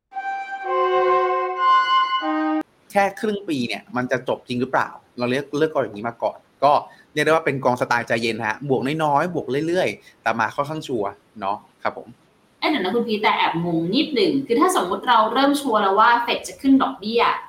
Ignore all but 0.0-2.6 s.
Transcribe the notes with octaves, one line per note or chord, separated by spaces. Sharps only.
G5
F#4 C5
C6 F#6
D#4 G5